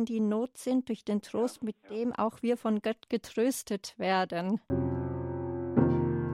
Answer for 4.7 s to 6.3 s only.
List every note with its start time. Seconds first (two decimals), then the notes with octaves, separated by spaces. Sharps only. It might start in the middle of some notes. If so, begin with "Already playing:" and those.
Already playing: F2 C3 F#3 C#4
5.77 F2 C3 D#3 A#3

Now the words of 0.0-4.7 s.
die in Not sind, durch den Trost, mit dem auch wir von Gott getröstet werden.